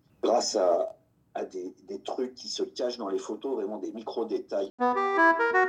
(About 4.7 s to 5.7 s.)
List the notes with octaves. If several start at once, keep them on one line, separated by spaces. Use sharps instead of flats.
B3
G4
E4
A#4
F#4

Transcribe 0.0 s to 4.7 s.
grâce à, à des, des, trucs qui se cachent dans les photos, vraiment des micro-détails.